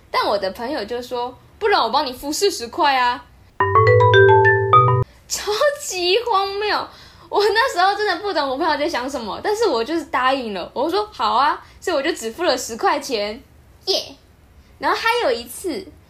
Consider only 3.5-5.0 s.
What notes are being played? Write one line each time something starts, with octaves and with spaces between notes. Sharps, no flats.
G2
A2
B4
B5
G4
A5
A6
B2
G2